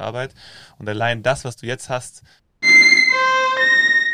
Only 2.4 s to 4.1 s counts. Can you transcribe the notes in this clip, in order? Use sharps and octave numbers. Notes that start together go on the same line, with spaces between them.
C7
C5
A#6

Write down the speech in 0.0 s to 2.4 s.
Arbeit. Und allein das, was du jetzt hast,